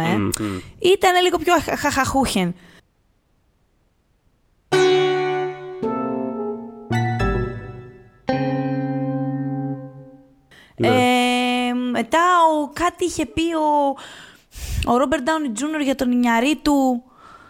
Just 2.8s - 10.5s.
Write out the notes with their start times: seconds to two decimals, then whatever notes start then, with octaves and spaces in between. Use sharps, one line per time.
4.72 D3 F#4
5.83 C3 A#3 A4
6.33 G#4
6.90 A#2 A#3 F#5 A5 B6
7.19 G#1 G3 E6 G#6 A6
7.35 B2
8.29 C#3 C4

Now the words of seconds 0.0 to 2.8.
Μμμ. Ήταν λίγο πιο χα- χαχαχούχεν.